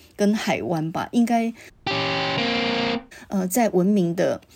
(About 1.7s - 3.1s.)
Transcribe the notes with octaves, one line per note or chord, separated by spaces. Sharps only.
C#4 G4
A#3 C4